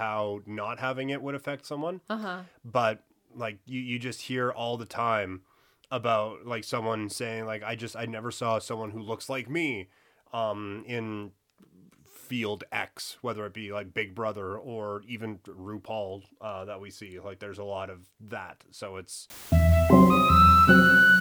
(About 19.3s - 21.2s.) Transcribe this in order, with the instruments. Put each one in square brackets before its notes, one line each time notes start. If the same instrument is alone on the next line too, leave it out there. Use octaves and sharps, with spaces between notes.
[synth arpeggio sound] E2 [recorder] E5
[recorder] E5
[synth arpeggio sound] C3 F#3 C4 [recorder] C6
[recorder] D#6
[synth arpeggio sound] E2 [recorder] E6
[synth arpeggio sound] C3 F#3 C4 [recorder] F#6